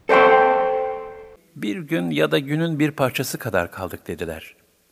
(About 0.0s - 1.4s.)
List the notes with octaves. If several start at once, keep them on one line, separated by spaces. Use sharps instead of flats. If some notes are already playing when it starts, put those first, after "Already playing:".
A4 C5 D5 G5 C6